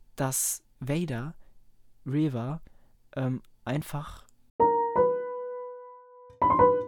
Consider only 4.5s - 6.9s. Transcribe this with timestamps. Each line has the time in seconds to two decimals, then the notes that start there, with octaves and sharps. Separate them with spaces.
4.60 A#4 A#5
4.96 B4 B5
6.42 B5
6.50 C6
6.59 B4 B5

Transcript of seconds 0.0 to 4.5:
dass Vader Reva ähm, einfach